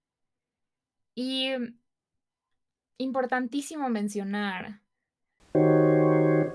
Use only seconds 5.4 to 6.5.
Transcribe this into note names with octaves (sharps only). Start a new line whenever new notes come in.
D#3 D#4 F#4 G4 C5 C#5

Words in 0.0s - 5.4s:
Y importantísimo mencionar